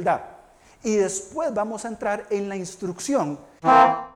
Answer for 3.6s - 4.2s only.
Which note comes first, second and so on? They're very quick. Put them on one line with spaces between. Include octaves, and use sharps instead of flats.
E3 C4 A#3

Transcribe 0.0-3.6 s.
da. Y después vamos a entrar en la instrucción,